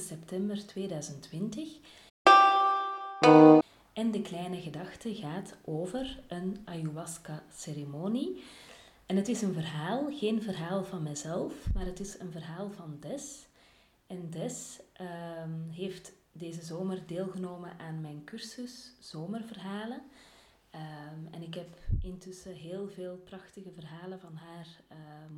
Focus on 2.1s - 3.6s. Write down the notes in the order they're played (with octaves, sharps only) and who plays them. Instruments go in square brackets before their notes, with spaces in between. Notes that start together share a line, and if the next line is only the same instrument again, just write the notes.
[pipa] G4
[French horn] D#3 [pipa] B3